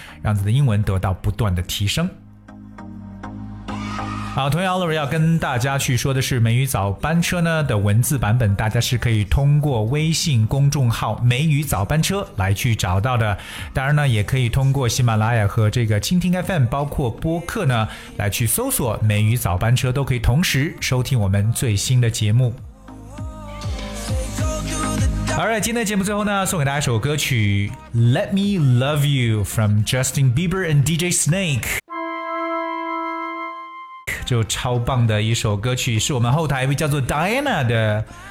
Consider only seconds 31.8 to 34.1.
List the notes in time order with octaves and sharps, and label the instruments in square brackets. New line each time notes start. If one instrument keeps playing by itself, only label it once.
[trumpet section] E4 [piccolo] C6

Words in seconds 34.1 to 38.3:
就超棒的一首歌曲，是我们后台一位叫做 Diana 的